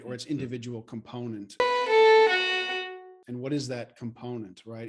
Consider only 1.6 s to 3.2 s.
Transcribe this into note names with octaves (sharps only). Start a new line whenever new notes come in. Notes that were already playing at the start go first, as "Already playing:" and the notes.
Already playing: B4
A4
F#4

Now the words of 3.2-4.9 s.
And what is that component, right?